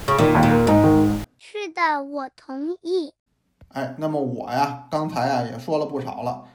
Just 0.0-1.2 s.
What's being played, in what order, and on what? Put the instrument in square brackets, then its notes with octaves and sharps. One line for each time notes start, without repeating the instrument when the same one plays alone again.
[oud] C#3
[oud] A#2 [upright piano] D#3
[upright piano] D#2
[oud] A#2
[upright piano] A#3
[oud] G#2 [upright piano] D#4
[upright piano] D#3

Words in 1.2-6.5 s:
是的，我同意。哎，那么我呀，刚才啊也说了不少了。